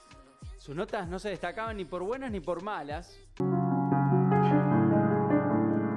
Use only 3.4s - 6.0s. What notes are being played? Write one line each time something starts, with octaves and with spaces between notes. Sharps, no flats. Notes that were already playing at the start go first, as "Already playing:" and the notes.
Already playing: C#3 F#3 C#4
F4
C#4
C#3
F#3
G#4
D4
A2
G#3
G#4
D4
A2
G#3